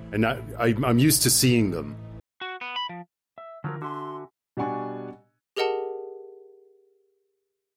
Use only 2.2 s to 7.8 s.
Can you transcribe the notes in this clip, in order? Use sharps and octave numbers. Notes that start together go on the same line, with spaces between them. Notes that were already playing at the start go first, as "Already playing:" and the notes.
F#4
B3
B5
F3
E5
D3 F3 F#3 F4 A#4
D3 F#4 E5 G#5 C6
B2 G3 D4 F#5 G#5 C#6
G4 G#4 A#4 D#5 F#5 A5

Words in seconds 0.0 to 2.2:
and not, I, I'm used to seeing them,